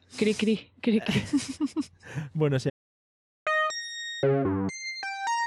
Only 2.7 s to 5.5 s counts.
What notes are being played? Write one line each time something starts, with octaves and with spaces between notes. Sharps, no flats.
D#5
A#6
C#3
G2
C7
G5
A#5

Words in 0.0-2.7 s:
cri cri, cri cri. Bueno, se